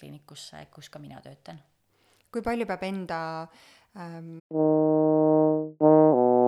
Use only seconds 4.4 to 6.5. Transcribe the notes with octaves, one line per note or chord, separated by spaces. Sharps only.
D#3
D#3
B2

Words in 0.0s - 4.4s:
kliinikusse, kus ka mina töötan. kui palju peab enda ähm,